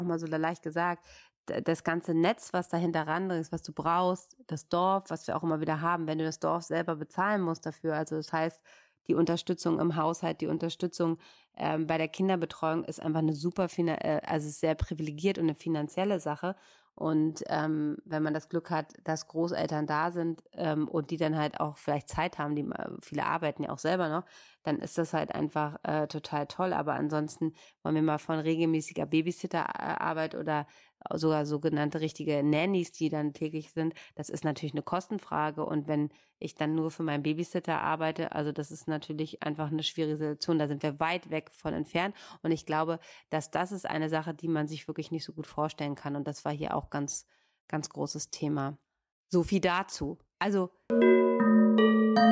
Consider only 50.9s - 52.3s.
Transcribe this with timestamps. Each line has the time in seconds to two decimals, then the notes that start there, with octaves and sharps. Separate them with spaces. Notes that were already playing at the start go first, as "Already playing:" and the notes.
Already playing: A#3 A#4 C#5
51.02 F#4
51.40 A3
51.78 A4
52.16 A3 F5